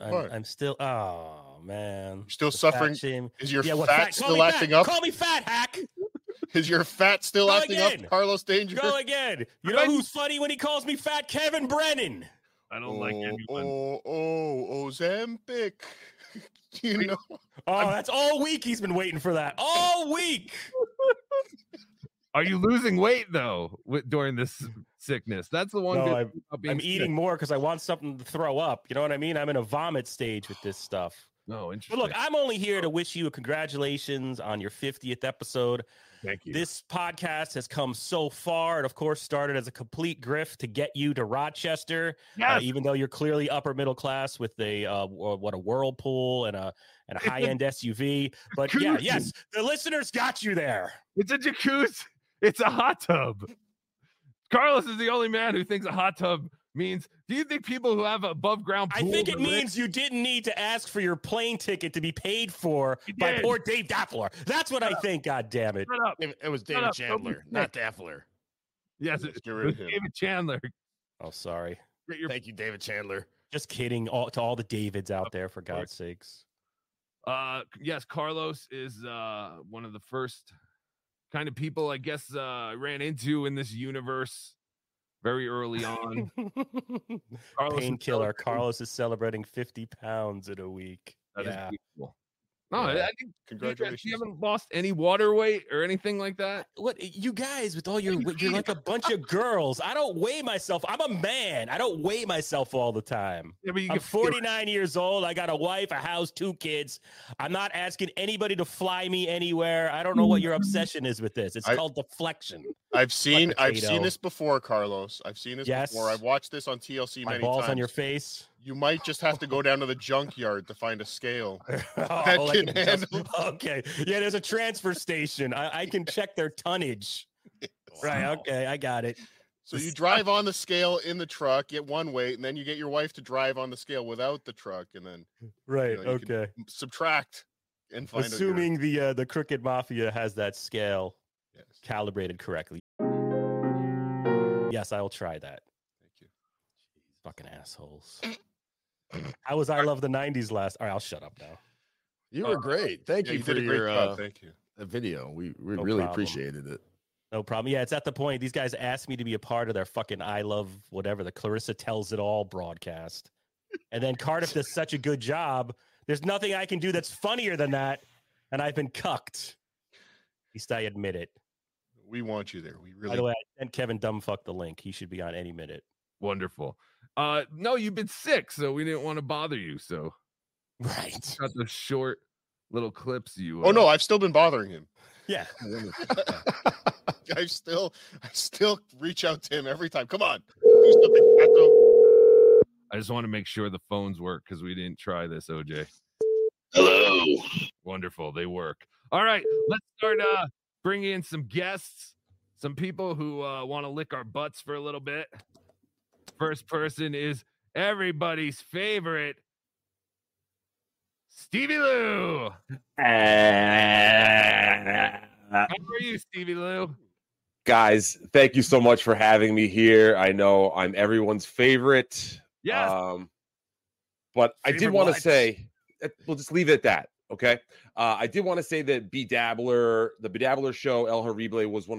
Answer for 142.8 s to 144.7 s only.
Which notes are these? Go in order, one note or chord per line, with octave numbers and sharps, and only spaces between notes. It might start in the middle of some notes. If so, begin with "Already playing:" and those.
C3 F3 G#3 D#4
C5
C3 F#3
A#2 F#3 A#4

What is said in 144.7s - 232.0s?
Yes, I will try that. Thank you. Fucking assholes. How was I love the '90s last? All right, I'll shut up now. You were great. Thank Yeah, you, you for did great your uh, Thank you. uh, video. We we No really problem. appreciated it. No problem. Yeah, it's at the point these guys asked me to be a part of their fucking I love whatever the Clarissa tells it all broadcast, and then Cardiff does such a good job. There's nothing I can do that's funnier than that, and I've been cucked. At least I admit it. We want you there. We really By the way, I sent Kevin Dumbfuck the link. He should be on any minute. Wonderful. Uh no, you've been sick, so we didn't want to bother you. So Right. got the short little clips you Oh uh, no, I've still been bothering him. Yeah. I still I still reach out to him every time. Come on. Do something, Pato. I just want to make sure the phones work because we didn't try this, OJ. Hello. Wonderful, they work. All right, let's start uh bringing in some guests, some people who uh want to lick our butts for a little bit. First person is everybody's favorite Stevie Lew. How are you, Stevie Lew? Guys, thank you so much for having me here. I know I'm everyone's favorite. Yes. Um, but I did want to say, uh, we'll just leave it at that. Okay. Uh, I did want to say that Bedabbler, the Bedabbler show, El Horrible, was one